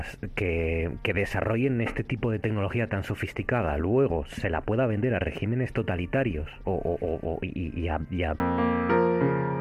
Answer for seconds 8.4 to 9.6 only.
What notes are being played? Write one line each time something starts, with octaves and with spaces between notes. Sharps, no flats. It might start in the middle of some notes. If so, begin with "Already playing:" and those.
Already playing: F2 A#3
A#3
F3 A#4
C#3